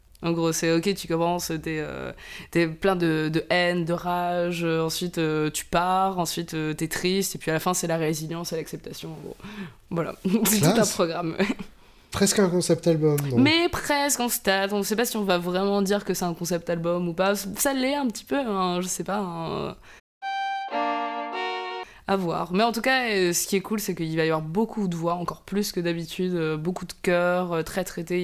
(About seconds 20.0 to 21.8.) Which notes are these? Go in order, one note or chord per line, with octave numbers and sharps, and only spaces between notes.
G5
A#3 D4
F#4 A#4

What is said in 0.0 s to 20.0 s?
En gros, c'est ok, tu commences, t'es euh, plein de, de haine, de rage, euh, ensuite euh, tu pars, ensuite t'es triste, et puis à la fin c'est la résilience et l'acceptation. Voilà, c'est tout un programme. Presque un concept album. Mais presque en stade, on ne sait pas si on va vraiment dire que c'est un concept album ou pas. Ça l'est un petit peu, hein, je sais pas, hein,